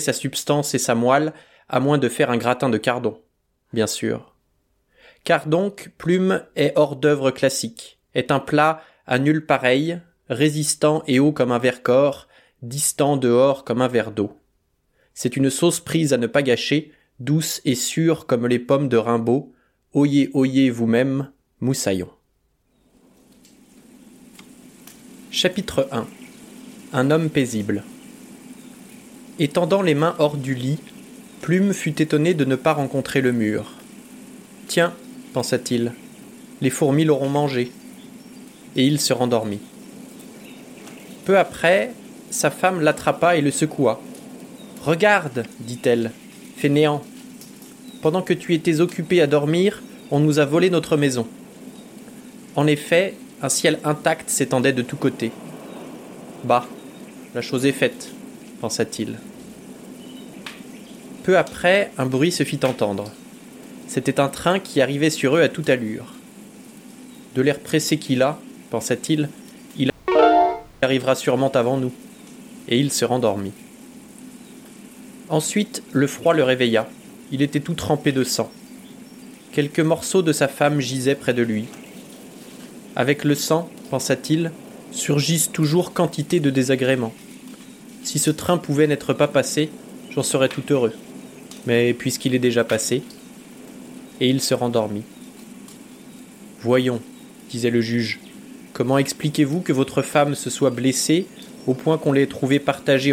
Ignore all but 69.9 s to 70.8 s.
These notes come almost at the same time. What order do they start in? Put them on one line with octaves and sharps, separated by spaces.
F#4 A#4 D#4 A4 F5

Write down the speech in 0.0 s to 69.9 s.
sa substance et sa moelle, à moins de faire un gratin de cardon. Bien sûr. Car donc, Plume est hors d'œuvre classique, est un plat à nul pareil, résistant et haut comme un verre corps, distant dehors comme un verre d'eau. C'est une sauce prise à ne pas gâcher, douce et sûre comme les pommes de Rimbaud. Oyez, oyez vous-même, moussaillon. Chapitre 1 Un homme paisible. Étendant les mains hors du lit, Plume fut étonné de ne pas rencontrer le mur. Tiens, pensa-t-il, les fourmis l'auront mangé. Et il se rendormit. Peu après, sa femme l'attrapa et le secoua. Regarde, dit-elle, fainéant. Pendant que tu étais occupé à dormir, on nous a volé notre maison. En effet, un ciel intact s'étendait de tous côtés. Bah, la chose est faite, pensa-t-il. Peu après, un bruit se fit entendre. C'était un train qui arrivait sur eux à toute allure. De l'air pressé qu'il a, pensa-t-il, il